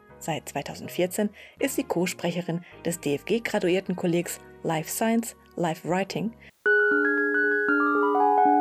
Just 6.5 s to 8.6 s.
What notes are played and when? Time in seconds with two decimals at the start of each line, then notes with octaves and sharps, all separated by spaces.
6.66 G#4 F#6
6.79 F6
6.91 D4 F6
7.05 G#6
7.18 G#4 G#6
7.34 F#6
7.44 G#4
7.51 G#6
7.68 D4 F6
7.80 D6
7.86 D#6
7.95 G#4
8.03 B5
8.15 F#5
8.20 G#4 G#5
8.38 F#5
8.45 D4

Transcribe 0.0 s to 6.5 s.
Seit 2014 ist sie Co-Sprecherin des DFG-Graduiertenkollegs Life Science, Life Writing